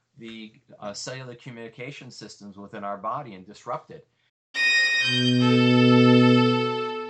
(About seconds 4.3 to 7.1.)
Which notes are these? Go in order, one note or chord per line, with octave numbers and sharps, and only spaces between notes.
A#6 D#7
B2 G6
A4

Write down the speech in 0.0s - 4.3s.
the uh, cellular communication systems within our body and disrupt it